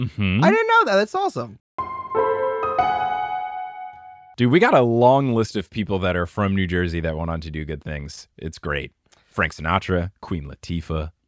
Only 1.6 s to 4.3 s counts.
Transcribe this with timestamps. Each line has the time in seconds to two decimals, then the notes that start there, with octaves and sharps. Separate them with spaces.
1.78 C6
2.15 A4 C5 B5
2.63 D#6
2.79 F#5 G#5